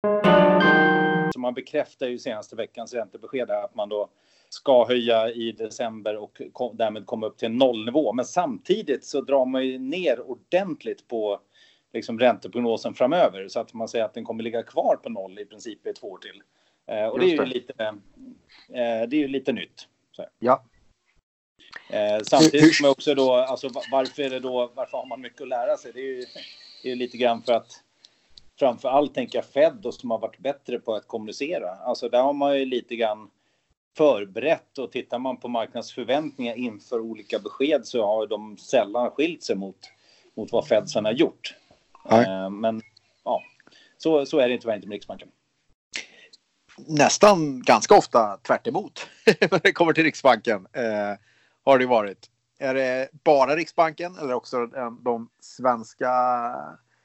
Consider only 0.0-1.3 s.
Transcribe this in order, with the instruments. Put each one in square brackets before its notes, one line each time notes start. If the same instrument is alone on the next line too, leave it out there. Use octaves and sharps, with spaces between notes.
[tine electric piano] G#3
[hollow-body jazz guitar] F3 F#3 [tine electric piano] G#3 D4
[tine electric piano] D#3 C6 G6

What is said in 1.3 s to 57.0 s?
Så man bekräftar ju senaste veckans räntebesked här att man då ska höja i december och kom, därmed komma upp till nollnivå. Men samtidigt så drar man ju ner ordentligt på liksom ränteprognosen framöver så att man säger att den kommer ligga kvar på noll i princip i två år till. Eh, och det är ju det. lite, eh, det är ju lite nytt. Ja. Eh, samtidigt som också då, alltså va- varför är det då, varför har man mycket att lära sig? Det är ju, det är lite grann för att framför allt tänker jag Fed då, som har varit bättre på att kommunicera. Alltså där har man ju lite grann förberett och tittar man på marknadsförväntningar inför olika besked så har de sällan skilt sig mot, mot vad Fed sen har gjort. Nej. Eh, men ja, så, så är det tyvärr inte med Riksbanken. Nästan ganska ofta tvärt emot när det kommer till Riksbanken. Eh, har det varit. Är det bara Riksbanken eller också de, de svenska